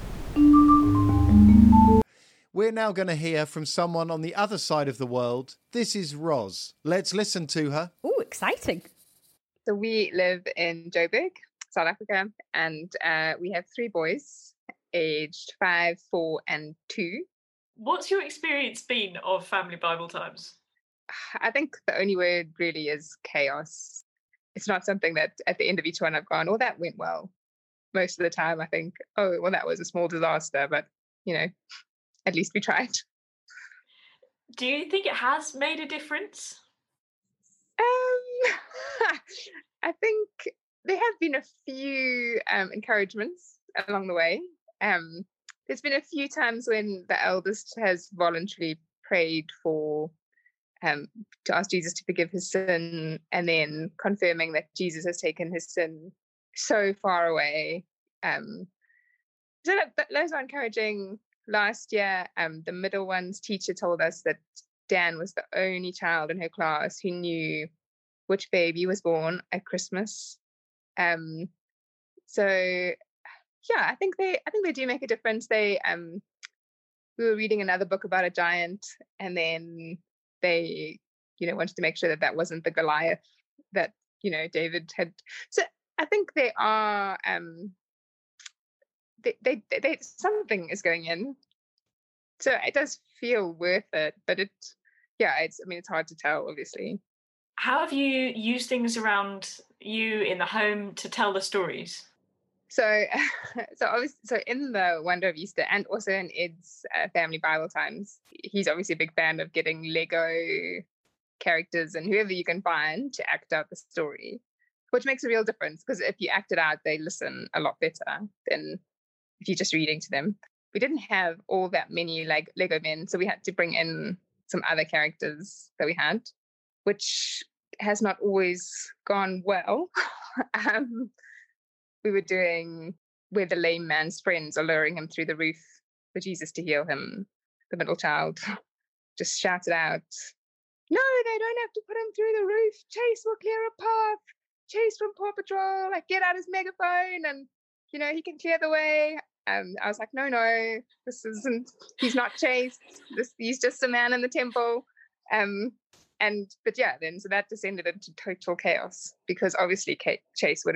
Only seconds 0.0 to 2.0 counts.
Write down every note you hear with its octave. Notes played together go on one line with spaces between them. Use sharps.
D4
D6
D6
G#2
C6
D#2
G#3
A#3
A5
A4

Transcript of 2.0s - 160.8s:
We're now going to hear from someone on the other side of the world. This is Roz. Let's listen to her. Oh, exciting. So we live in Joburg, South Africa, and uh, we have three boys aged five, four, and two. What's your experience been of family Bible times? I think the only word really is chaos it's not something that at the end of each one I've gone, oh, that went well. Most of the time I think, oh, well, that was a small disaster, but you know, at least we tried. Do you think it has made a difference? Um, I think there have been a few um, encouragements along the way. Um, there's been a few times when the eldest has voluntarily prayed for um, to ask Jesus to forgive his sin and then confirming that Jesus has taken his sin so far away. Um, so that, those are encouraging. Last year, um, the middle one's teacher told us that Dan was the only child in her class who knew which baby was born at Christmas. Um, so yeah, I think they I think they do make a difference. They um we were reading another book about a giant and then they you know wanted to make sure that that wasn't the Goliath that you know David had. So I think they are um, they, they they something is going in. So it does feel worth it, but it yeah, it's I mean it's hard to tell obviously. How have you used things around you in the home to tell the stories? So, so obviously, so in the Wonder of Easter, and also in Ed's uh, family Bible times, he's obviously a big fan of getting Lego characters and whoever you can find to act out the story, which makes a real difference because if you act it out, they listen a lot better than if you're just reading to them. We didn't have all that many like Lego men, so we had to bring in some other characters that we had, which has not always gone well. um, we were doing with the lame man's friends are luring him through the roof for Jesus to heal him. The middle child just shouted out, No, they don't have to put him through the roof. Chase will clear a path. Chase from Paw Patrol, like get out his megaphone and you know, he can clear the way. Um, I was like, no, no, this isn't. He's not chased. This he's just a man in the temple. Um, and but yeah, then so that descended into total chaos because obviously Kate Chase would